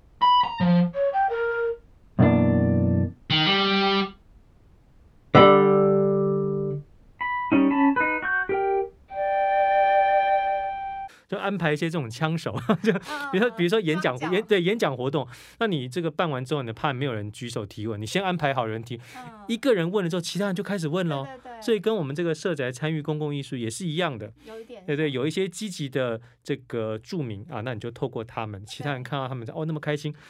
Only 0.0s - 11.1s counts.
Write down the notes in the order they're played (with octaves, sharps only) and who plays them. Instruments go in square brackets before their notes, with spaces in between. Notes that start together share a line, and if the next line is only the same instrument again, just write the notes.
[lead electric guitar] B5
A#5
F3
[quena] C#5
G5
A#4
[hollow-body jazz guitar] F#2 B2 E3 A#3 D4
[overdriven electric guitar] D#3
G3
[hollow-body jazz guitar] D3 G3
[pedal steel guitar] B5
G3 C#4 D#4
C#4 A5 B5
D#4 B4
F#4 C#6 G6
G4 A#4 G5
[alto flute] D5 [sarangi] G5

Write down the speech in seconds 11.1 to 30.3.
就安排一些这种枪手，就比如说比如说演讲演、呃、对演讲活动，那你这个办完之后，你怕没有人举手提问，你先安排好人提，呃、一个人问了之后，其他人就开始问喽。对对对。所以跟我们这个社宅参与公共艺术也是一样的，有一点。对对，有一些积极的这个著名啊，那你就透过他们，其他人看到他们哦那么开心，